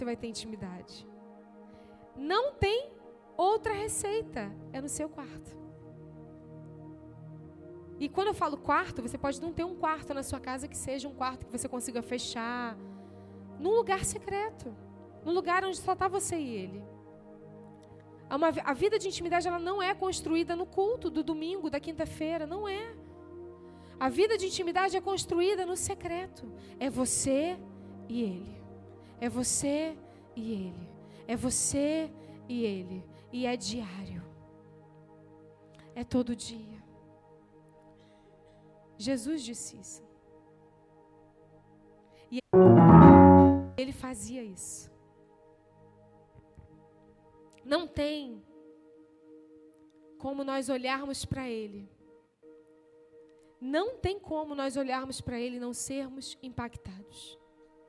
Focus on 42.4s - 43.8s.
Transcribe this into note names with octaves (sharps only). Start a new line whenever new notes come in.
F#3
A#2
E3
E2
F#2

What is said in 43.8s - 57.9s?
ele fazia isso. Não tem como nós olharmos para Ele, Não tem como nós olharmos para Ele e não sermos impactados.